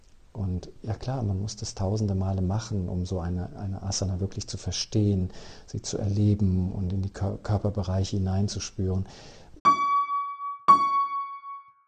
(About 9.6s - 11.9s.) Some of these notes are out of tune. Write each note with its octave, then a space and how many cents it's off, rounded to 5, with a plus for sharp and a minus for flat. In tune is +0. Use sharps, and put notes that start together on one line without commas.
C#6 +35
C#6 +5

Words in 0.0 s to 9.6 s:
Und ja klar, man muss das tausende Male machen, um so eine, eine Asana wirklich zu verstehen, sie zu erleben und in die Körperbereiche hineinzuspüren.